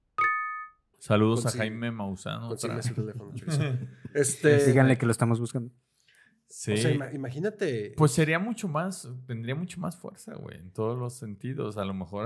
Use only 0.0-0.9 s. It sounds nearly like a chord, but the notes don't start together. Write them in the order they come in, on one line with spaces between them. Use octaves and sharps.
D#6 C#7 A6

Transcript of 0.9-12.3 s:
Saludos Consigue- a Jaime Mausano. Su teléfono. Este, Díganle que lo estamos buscando. Sí. O sea, ima- imagínate. Pues sería mucho más, tendría mucho más fuerza, güey, en todos los sentidos. A lo mejor